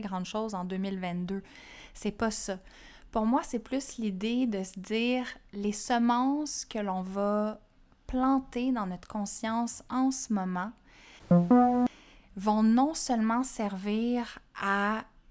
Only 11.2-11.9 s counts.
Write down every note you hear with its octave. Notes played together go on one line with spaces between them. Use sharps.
F3
B3